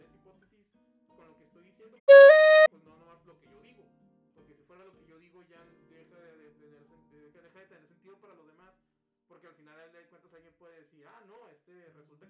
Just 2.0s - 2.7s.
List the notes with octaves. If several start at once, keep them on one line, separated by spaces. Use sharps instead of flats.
C#5
D#5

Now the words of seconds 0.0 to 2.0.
esa hipótesis con lo que estoy diciendo?